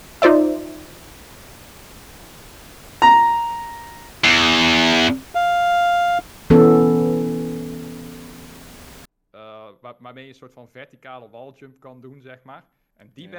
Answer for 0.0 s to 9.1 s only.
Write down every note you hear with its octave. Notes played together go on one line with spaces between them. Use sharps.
D#4 F4 C5 D5 E5
A#5
E2
F5
E3 B3 C#4 A4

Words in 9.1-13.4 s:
Eh, waar- waarmee je een soort van verticale walljump kan doen, zeg maar. En die Ja.